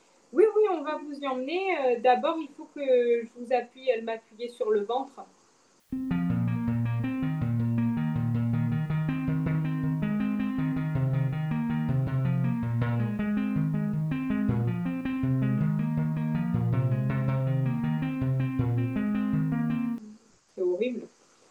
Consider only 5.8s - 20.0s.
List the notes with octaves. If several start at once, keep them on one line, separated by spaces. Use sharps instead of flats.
C4
F3
A#2
A#3
A#2
A#3
C4
D#3
A#2
A#2
A#3
D#3
A#2
A#2
D#3
D#3
D#3
C4
D#3
D#3
C4
D#3
G#3
C4
C4
D#3
D#3
C3
D#3
D#3
A#3
D#3
C3
C3
F3
A#3
A#2
A#2
G#3
G#3
C4
D#3
G#3
D#3
C4
G#3
A#2
F3
C4
C4
C3
G#3
D#3
A#3
D#3
A#3
F3
A#2
C3
G#3
C3
C3
D#3
A#3
D#3
C4
C3
C4
A#2
C4
G#3
C4
D#3
A#3
C4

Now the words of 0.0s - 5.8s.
Oui, oui, on va vous y emmener. D'abord, il faut que je vous appuie. Elle m'appuyait sur le ventre.